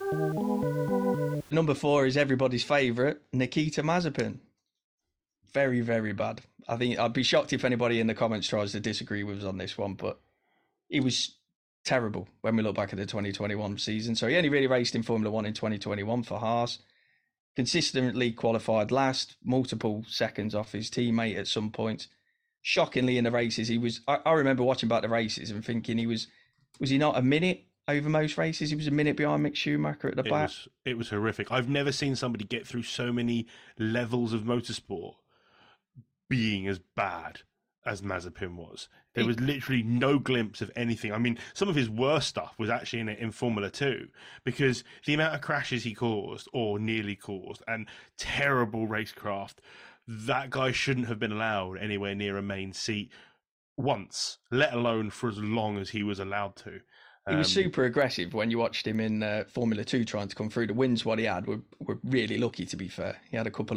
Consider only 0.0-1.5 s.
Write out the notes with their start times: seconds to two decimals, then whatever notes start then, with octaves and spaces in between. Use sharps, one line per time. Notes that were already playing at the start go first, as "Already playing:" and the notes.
Already playing: G4
0.12 D#3
0.37 G#3 B3
0.62 D3 B4
0.88 G3 B3
1.14 D3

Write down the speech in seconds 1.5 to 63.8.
number four is everybody's favourite, Nikita Mazepin. Very, very bad. I think I'd be shocked if anybody in the comments tries to disagree with us on this one, but he was terrible when we look back at the 2021 season. So he only really raced in Formula One in 2021 for Haas. Consistently qualified last, multiple seconds off his teammate at some point. Shockingly in the races, he was. I, I remember watching back the races and thinking he was. Was he not a minute over most races? He was a minute behind Mick Schumacher at the It back. was it was horrific. I've never seen somebody get through so many levels of motorsport being as bad as Mazepin was. There was literally no glimpse of anything. I mean, some of his worst stuff was actually in in Formula Two because the amount of crashes he caused or nearly caused and terrible racecraft. That guy shouldn't have been allowed anywhere near a main seat once, let alone for as long as he was allowed to. He was Um, super aggressive when you watched him in uh, Formula Two trying to come through. The wins what he had were, were really lucky. To be fair, he had a couple